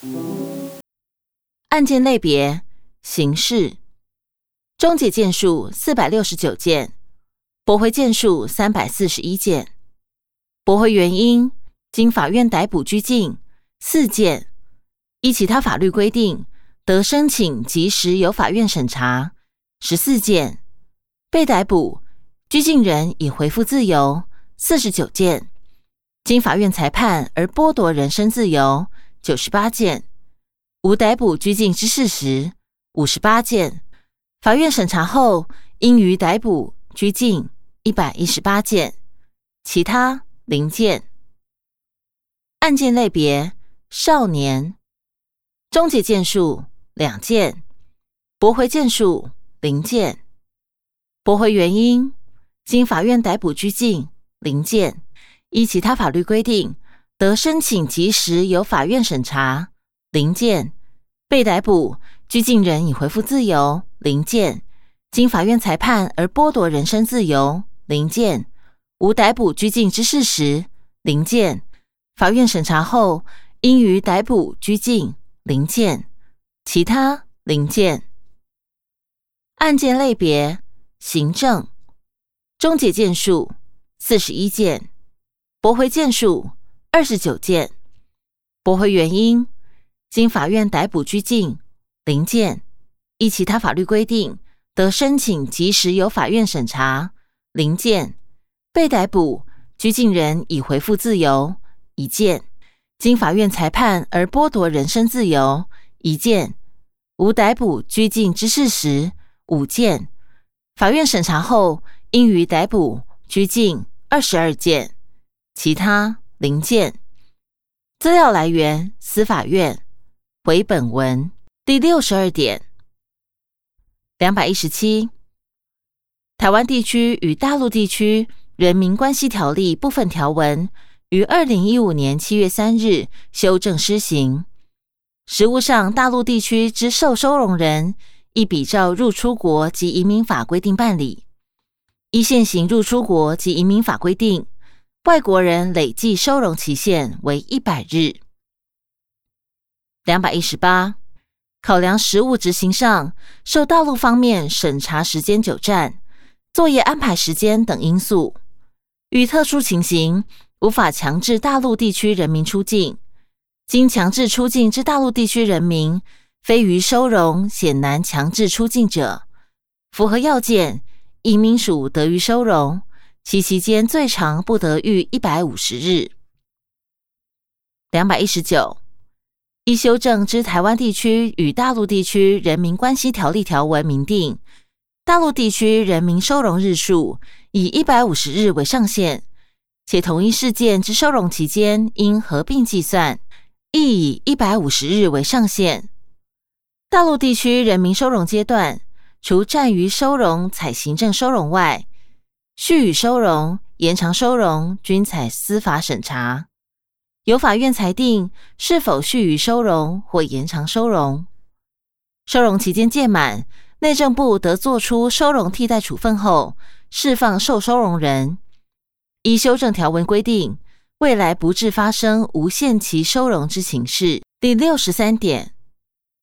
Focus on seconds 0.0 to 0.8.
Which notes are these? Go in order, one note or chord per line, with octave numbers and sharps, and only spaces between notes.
C3
E3
G3
C#4